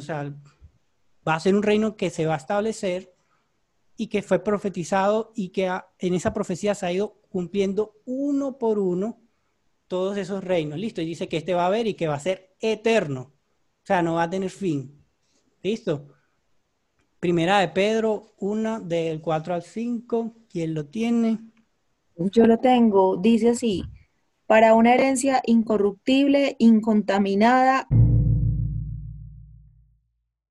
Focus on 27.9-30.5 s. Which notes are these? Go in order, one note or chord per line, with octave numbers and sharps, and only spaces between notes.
A1 A#2 D3